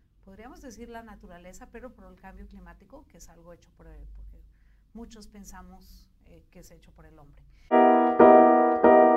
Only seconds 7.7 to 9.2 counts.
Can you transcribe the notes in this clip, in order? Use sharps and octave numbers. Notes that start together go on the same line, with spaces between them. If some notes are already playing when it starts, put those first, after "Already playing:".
Already playing: B3 E4 G4 A#4 D#5
B3 E4 G4 A#4 D#5
B3 E4 G4 A#4 D#5